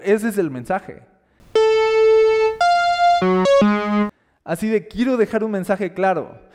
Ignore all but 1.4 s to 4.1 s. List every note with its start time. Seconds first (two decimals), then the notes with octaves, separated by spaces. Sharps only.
1.55 A4
2.61 F5
3.22 F#3
3.45 C#5
3.61 G#3